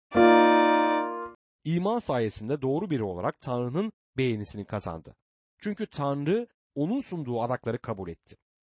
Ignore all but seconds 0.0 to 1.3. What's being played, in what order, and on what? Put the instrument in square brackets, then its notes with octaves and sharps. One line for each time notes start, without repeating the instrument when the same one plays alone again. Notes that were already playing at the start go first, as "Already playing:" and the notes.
[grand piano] A#3 F4 [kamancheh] D#4 D5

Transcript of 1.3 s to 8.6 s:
İman sayesinde doğru biri olarak Tanrı'nın beğenisini kazandı. Çünkü Tanrı onun sunduğu adakları kabul etti.